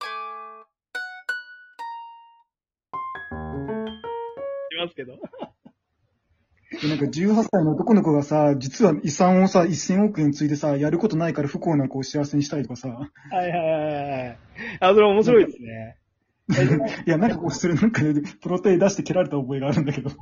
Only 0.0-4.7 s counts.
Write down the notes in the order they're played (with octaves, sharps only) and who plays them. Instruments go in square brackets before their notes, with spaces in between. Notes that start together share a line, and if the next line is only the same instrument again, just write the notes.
[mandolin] A3 G#5 D6
F#5
F#6
A#5
[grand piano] C6
G#6
D#2
C#3
A3
G7
A#4
C#5